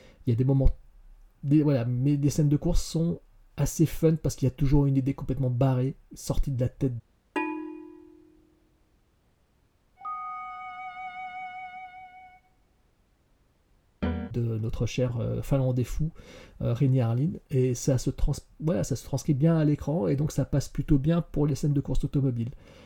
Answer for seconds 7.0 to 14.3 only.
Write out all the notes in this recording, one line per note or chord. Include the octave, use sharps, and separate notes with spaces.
D#4 F4 A5
F#5 G5 D#6
E2 G3 A#3 B3 B4